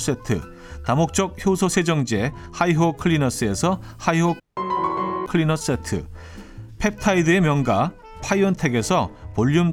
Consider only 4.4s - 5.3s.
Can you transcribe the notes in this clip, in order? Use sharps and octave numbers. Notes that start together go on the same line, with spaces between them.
F#3 C6
B5
E2
C#6
F#3 C6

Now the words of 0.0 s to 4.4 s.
세트, 다목적 효소 세정제 하이호 클리너스에서 하이호